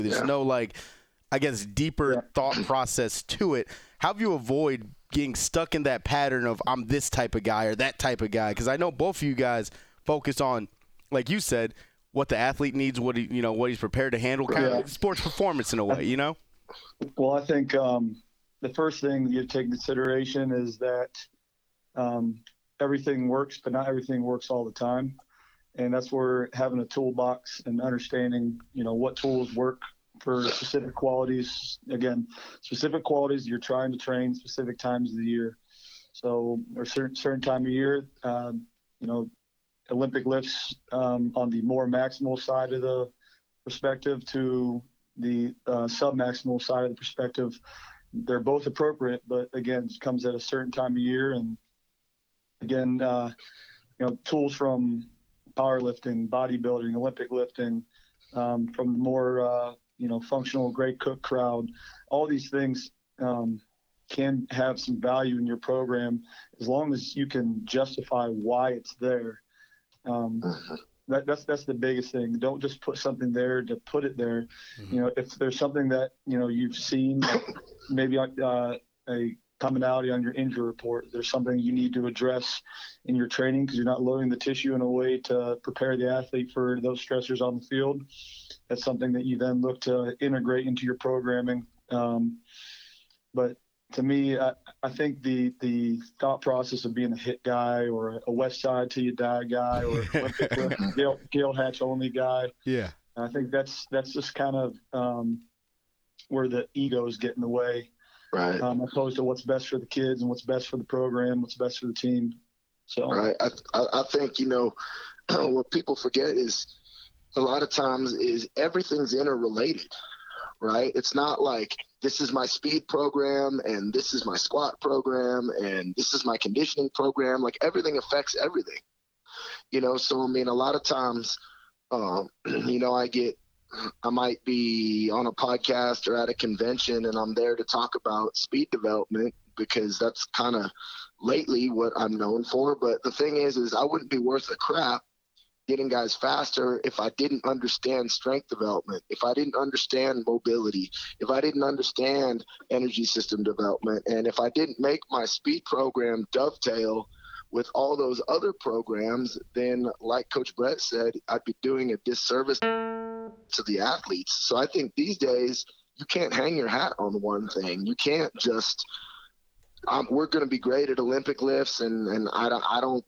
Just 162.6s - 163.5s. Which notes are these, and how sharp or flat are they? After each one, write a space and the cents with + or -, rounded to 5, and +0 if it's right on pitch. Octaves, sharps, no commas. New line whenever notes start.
A3 +40